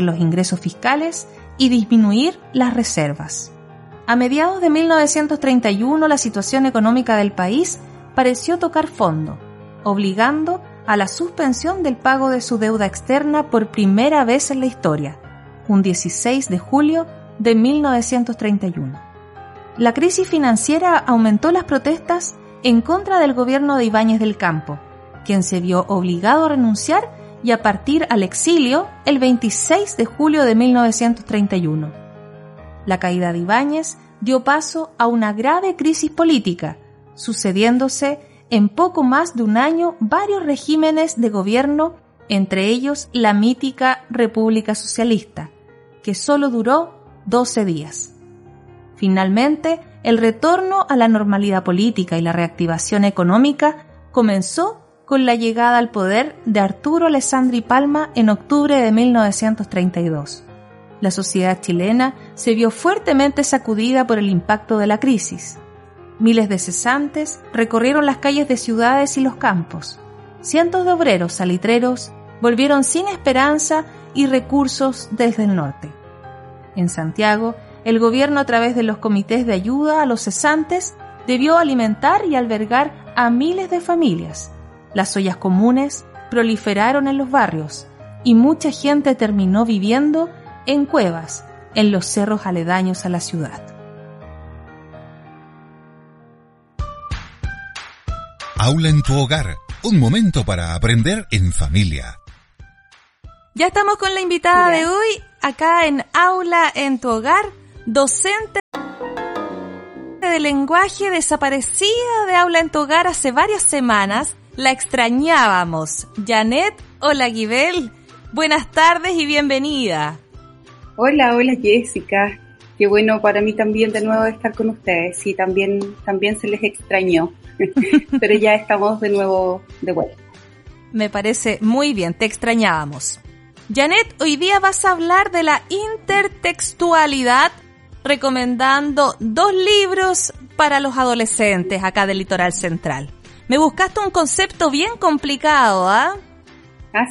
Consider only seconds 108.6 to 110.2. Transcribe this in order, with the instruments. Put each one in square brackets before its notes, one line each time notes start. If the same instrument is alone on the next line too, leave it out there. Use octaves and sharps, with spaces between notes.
[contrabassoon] B1 [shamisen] C4 C#4
[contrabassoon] E1 [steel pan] B4 A#5
[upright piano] F4 G#6 [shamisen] A4
[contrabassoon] G#2 [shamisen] B3 D5
[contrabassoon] F#2
C2